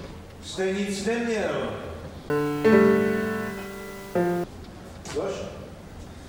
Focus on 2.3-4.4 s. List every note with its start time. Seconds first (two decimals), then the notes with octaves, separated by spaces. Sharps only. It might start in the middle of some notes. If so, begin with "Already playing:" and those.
Already playing: D3
2.65 A3
2.72 G3
4.15 F3